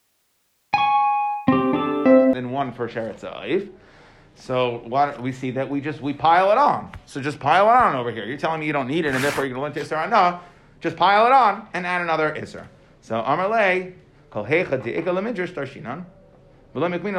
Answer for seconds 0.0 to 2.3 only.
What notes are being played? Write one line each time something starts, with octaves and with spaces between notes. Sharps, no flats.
G#5 C#6
C4 G4
D4 G4 A4
C4 E5